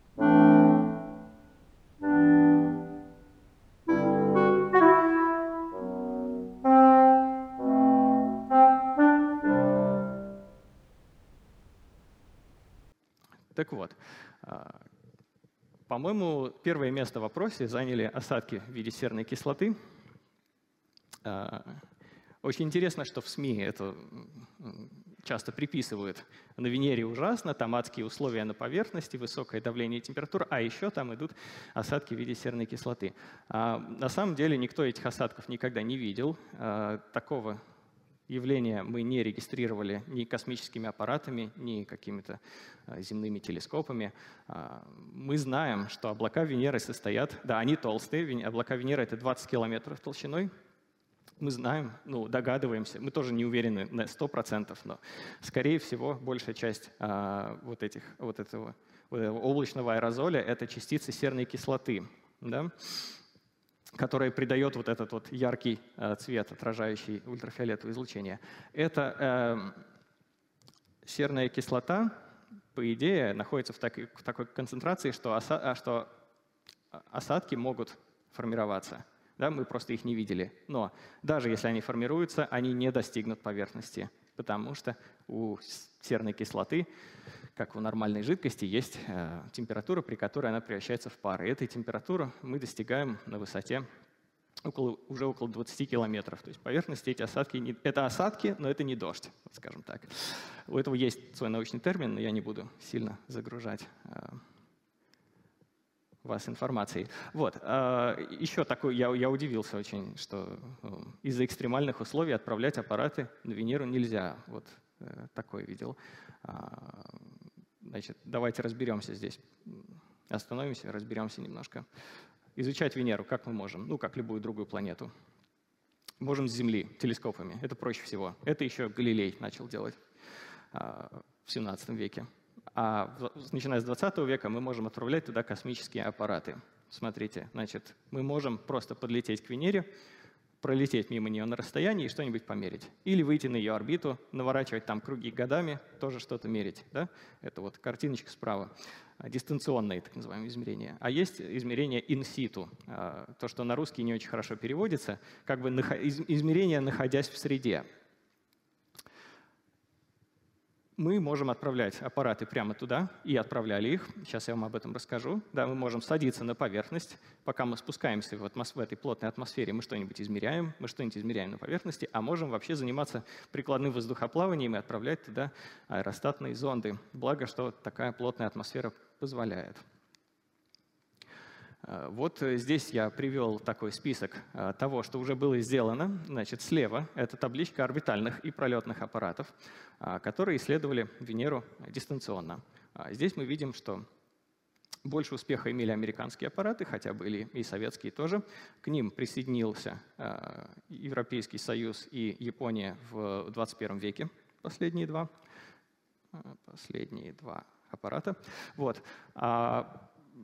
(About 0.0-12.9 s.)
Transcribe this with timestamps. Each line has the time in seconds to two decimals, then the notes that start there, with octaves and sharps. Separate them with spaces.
0.17 A2 E3 A3 C4 D4
2.02 G2 E3 B3 D4
3.87 G2 D3 G3 C4 E4
4.34 F#4
4.73 F#4
4.80 E4
5.72 F#2 F#3 B3
6.65 C4
7.57 B2 A3 C4
8.50 C4
8.97 D4
9.42 C2 C3 G3 C4 D4